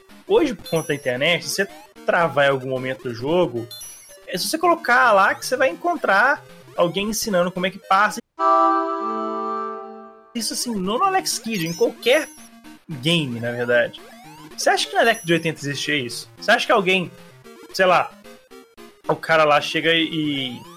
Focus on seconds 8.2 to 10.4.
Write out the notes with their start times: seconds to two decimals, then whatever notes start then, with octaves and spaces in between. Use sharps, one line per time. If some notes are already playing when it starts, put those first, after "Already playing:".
8.39 E4 G4
8.70 E4
9.00 A3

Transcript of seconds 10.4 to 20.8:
Isso assim, não no Alex Kidd, em qualquer game, na verdade. Você acha que na década de 80 existia isso? Você acha que alguém, sei lá, o cara lá chega e